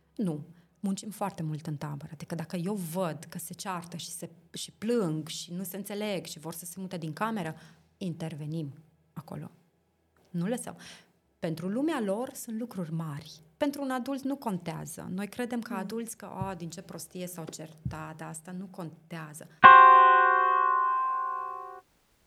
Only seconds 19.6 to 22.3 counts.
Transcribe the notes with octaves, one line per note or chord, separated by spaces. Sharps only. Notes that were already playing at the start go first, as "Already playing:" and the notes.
F#4 G4 C5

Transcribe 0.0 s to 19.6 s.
Nu. Muncim foarte mult în tabără. Adică dacă eu văd că se ceartă și, se, și plâng și nu se înțeleg și vor să se mute din cameră, intervenim acolo. Nu lăsăm. Pentru lumea lor sunt lucruri mari. Pentru un adult nu contează. Noi credem ca adulți că, a, din ce prostie s-au certat, asta nu contează.